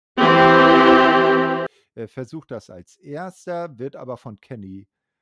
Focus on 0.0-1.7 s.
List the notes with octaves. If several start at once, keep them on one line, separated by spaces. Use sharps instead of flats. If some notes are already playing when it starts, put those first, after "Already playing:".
E3 C4 G4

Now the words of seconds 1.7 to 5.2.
äh, versucht das als Erster, wird aber von Kenny